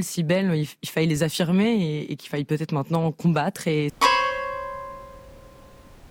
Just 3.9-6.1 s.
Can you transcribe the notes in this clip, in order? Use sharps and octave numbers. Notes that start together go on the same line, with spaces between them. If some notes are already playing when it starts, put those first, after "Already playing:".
C5 C#5 B5 C#6